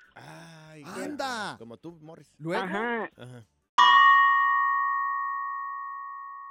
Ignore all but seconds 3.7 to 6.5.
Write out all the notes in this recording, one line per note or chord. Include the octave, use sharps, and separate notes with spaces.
B5 C#6 D6 A#6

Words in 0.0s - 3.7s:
Ay, Anda. Como tú, Morris. Luego. Ajá. Ajá.